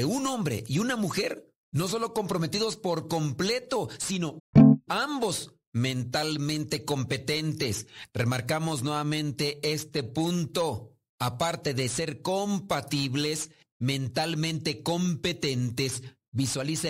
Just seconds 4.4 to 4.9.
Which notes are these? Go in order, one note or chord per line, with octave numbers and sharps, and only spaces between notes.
D3 A3 C4